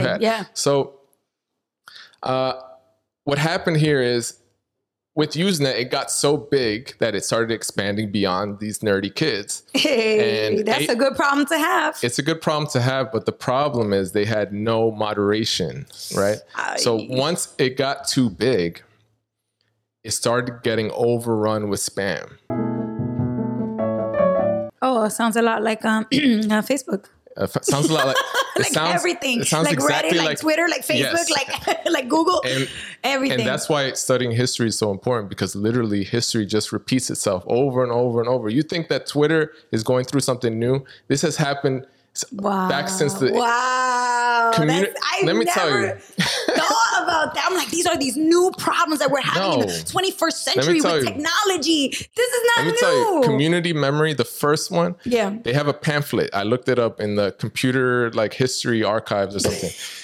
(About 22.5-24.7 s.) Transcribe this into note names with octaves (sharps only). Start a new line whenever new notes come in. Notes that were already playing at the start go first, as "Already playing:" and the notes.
Already playing: B2 E4 G#4
A3
A3
B2
B2
A3
A3
A2 C#5 E5
A3 C#5 E5
D5
F#3 C#5 E5
E5
A2 D5 F#5